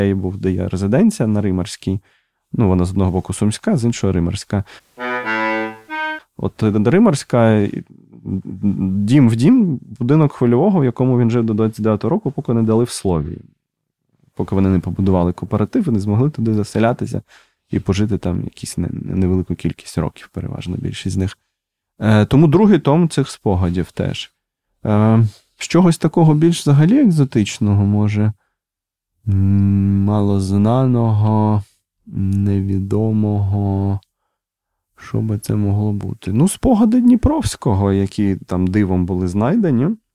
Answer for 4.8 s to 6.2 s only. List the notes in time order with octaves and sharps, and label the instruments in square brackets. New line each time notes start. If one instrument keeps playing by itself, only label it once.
[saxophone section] B2
A2
D#4